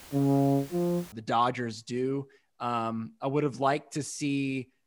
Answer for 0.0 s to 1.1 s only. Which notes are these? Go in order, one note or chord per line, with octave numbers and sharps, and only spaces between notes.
C#3
F3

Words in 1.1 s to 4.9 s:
the Dodgers do. Um, I would have liked to see